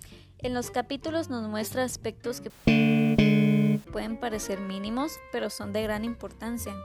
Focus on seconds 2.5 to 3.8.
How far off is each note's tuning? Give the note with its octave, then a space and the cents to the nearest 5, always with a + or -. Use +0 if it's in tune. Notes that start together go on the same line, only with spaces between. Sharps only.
D3 +0 A3 +40
D3 +0 G#3 +25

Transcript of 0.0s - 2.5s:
En los capítulos nos muestra aspectos que